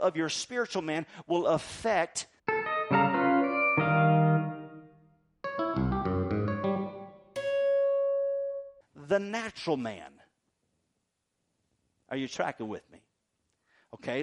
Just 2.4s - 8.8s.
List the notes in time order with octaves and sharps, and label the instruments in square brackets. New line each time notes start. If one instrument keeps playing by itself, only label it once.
[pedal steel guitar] A4
D#5
C#3 G3 A4 F5 A#5
C#4 F4 B4 F5
D5
D#3 G3 D#5 F5
[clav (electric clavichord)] C#5
E4
C2
G4
F#2
G#2
C#5
G3
[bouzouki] C#5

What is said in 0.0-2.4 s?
of your spiritual man will affect